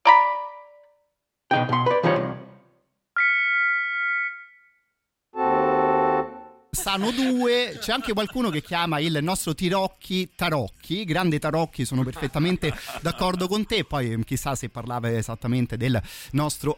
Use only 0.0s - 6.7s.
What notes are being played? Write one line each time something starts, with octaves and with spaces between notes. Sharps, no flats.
D5 A#5 B5
B2 D#4 G5
B2 C6
B4 D5
E3 F3 G3 D#4 C#5
C2
F6 B6 C#7
D#2 C4 F#4 A4 A5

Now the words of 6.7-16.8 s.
Sano 2 c'è anche qualcuno che chiama il nostro Tirocchi Tarocchi grande Tarocchi sono perfettamente d'accordo con te poi chissà se parlava esattamente del nostro